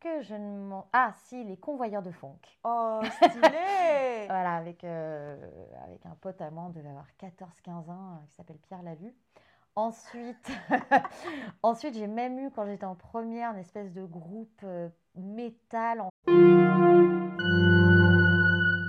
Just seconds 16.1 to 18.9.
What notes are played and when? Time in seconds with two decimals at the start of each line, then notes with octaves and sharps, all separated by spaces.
16.27 D#3 F#3 F4
17.39 G2 F3 F#6